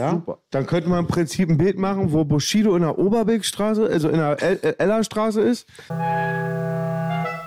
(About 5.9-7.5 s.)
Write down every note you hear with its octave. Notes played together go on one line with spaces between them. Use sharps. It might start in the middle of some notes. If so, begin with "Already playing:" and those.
Already playing: C3 E3
G#5
F5
E5